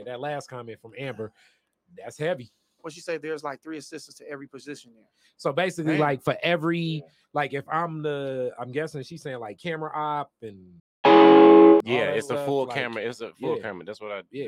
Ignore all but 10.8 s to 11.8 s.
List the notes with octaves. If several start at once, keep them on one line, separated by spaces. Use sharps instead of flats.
E4 G#4 C#5 G#5